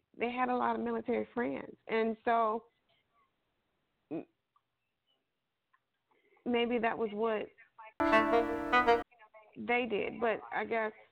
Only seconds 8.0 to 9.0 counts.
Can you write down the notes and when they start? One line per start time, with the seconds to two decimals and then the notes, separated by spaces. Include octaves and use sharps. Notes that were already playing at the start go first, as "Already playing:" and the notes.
Already playing: D4 E4
8.12 A3
8.32 A#3
8.73 B3
8.87 A#3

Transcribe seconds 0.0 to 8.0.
they had a lot of military friends, and so maybe that was what